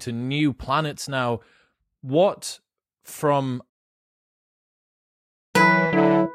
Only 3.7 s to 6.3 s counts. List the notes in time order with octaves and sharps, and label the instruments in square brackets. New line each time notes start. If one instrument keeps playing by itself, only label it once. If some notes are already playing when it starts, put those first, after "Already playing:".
[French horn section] E3 [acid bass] F#3 [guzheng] B4
[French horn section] D3 [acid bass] F#3 [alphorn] E4